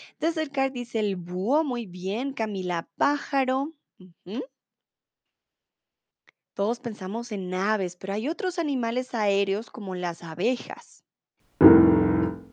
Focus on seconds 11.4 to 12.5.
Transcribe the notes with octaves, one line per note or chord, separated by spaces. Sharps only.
F1 C2 A2 A#4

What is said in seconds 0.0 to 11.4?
De cerca dice el búho, muy bien, Camila Pájaro. Todos pensamos en aves, pero hay otros animales aéreos como las abejas.